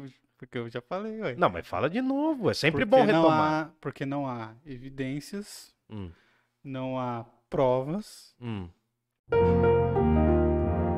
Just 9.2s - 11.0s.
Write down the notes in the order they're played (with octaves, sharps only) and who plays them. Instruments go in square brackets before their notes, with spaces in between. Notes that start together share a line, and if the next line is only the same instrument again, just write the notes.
[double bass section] F1 F2 F3 A#3 [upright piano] A#4
[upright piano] A#4
[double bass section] D#2 D#3 A#3 [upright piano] G4
[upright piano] D#4
F4
[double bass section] F2 D#3 A#3